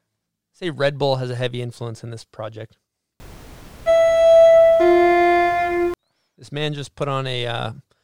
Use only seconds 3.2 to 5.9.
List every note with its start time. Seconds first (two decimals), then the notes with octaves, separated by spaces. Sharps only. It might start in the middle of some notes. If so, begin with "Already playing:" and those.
3.87 E5
4.80 F4